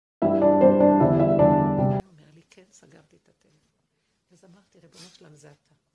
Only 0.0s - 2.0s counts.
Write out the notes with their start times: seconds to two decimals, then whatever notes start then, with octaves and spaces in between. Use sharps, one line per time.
0.22 G2 G3 E4 E5
0.42 D4 D5
0.61 G2 G3 C4 C5
0.80 D4 D5
1.00 E2 D3 G3 E4 E5
1.19 E4 E5
1.39 E2 D3 G3 D4 D5
1.78 C3 G3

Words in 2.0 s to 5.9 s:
הוא אומר לי, כן, סגרתי את הטלפון. אז אמרתי, ריבונו שלם, זה אתה.